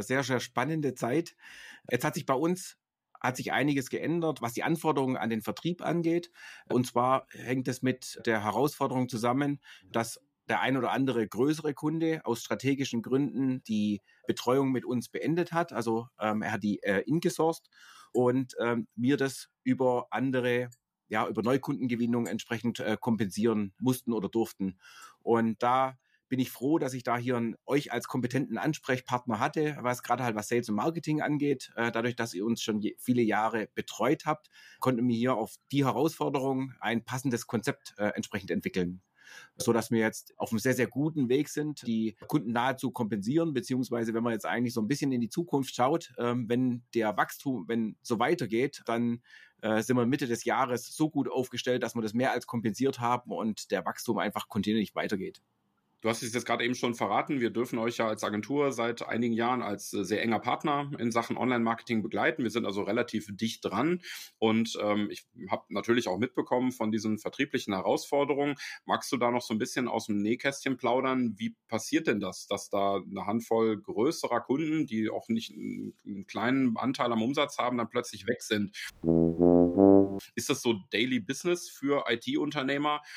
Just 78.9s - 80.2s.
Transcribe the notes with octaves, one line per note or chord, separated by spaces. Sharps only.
E2
F2
G2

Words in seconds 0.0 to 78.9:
sehr, sehr spannende Zeit. Jetzt hat sich bei uns hat sich einiges geändert, was die Anforderungen an den Vertrieb angeht. Und zwar hängt es mit der Herausforderung zusammen, dass der ein oder andere größere Kunde aus strategischen Gründen die Betreuung mit uns beendet hat. Also ähm, er hat die äh, ingesourced und ähm, wir das über andere ja, über Neukundengewinnung entsprechend äh, kompensieren mussten oder durften. Und da bin ich froh, dass ich da hier einen, euch als kompetenten Ansprechpartner hatte, was gerade halt was Sales und Marketing angeht. Äh, dadurch, dass ihr uns schon je, viele Jahre betreut habt, konnten wir hier auf die Herausforderung ein passendes Konzept äh, entsprechend entwickeln so dass wir jetzt auf einem sehr, sehr guten Weg sind, die Kunden nahezu kompensieren, beziehungsweise wenn man jetzt eigentlich so ein bisschen in die Zukunft schaut, ähm, wenn der Wachstum, wenn so weitergeht, dann äh, sind wir Mitte des Jahres so gut aufgestellt, dass wir das mehr als kompensiert haben und der Wachstum einfach kontinuierlich weitergeht. Du hast es jetzt gerade eben schon verraten. Wir dürfen euch ja als Agentur seit einigen Jahren als äh, sehr enger Partner in Sachen Online-Marketing begleiten. Wir sind also relativ dicht dran und ähm, ich habe natürlich auch mitbekommen von diesen vertrieblichen Herausforderungen. Magst du da noch so ein bisschen aus dem Nähkästchen plaudern? Wie passiert denn das, dass da eine Handvoll größerer Kunden, die auch nicht einen kleinen Anteil am Umsatz haben, dann plötzlich weg sind?